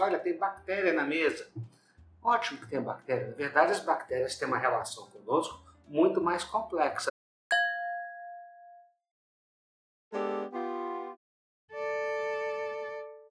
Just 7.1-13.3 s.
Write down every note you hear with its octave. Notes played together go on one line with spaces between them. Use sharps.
F5 G#6
G#3 B3 D4 G4 A4
B3 F4 G4
A4 D5